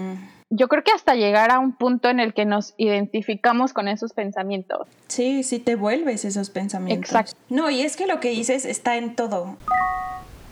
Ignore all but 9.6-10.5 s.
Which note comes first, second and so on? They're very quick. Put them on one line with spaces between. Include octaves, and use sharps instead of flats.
D#6 F#5 B6 A#6 C#6